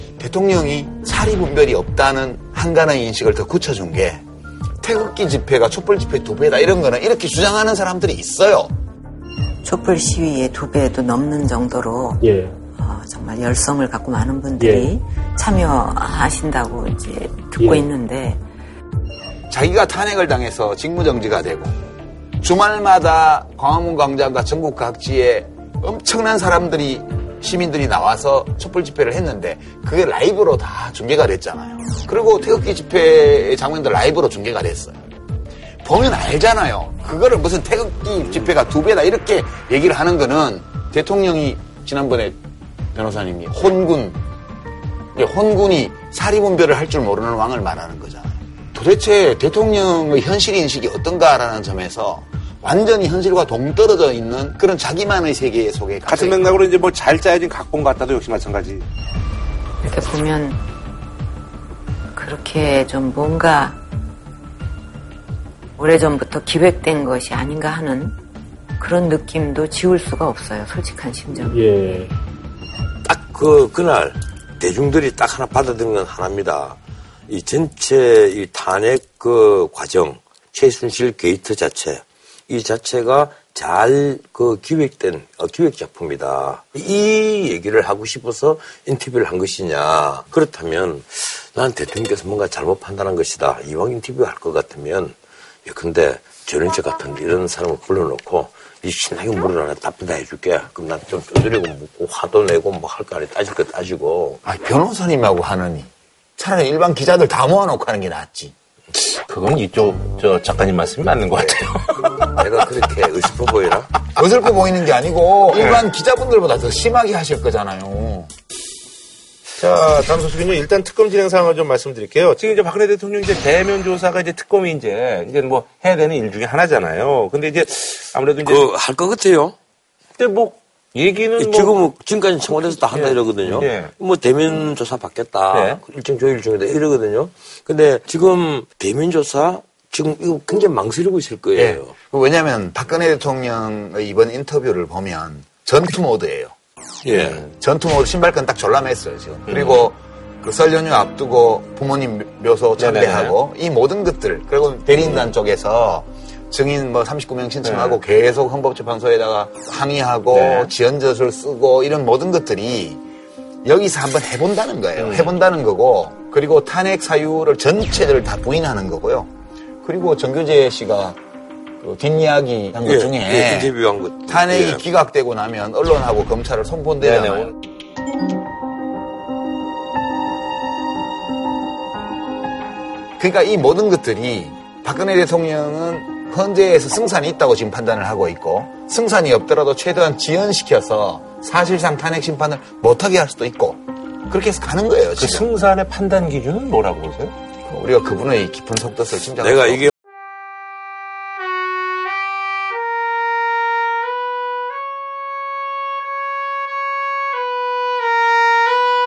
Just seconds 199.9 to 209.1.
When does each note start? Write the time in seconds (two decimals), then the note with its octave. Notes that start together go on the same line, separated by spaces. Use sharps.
200.07 G4
201.39 F#4
202.06 G4
202.72 A#4
204.03 B4
204.70 C#5
206.01 C#5
206.67 C#5
207.33 B4
208.00 A#4
208.67 B4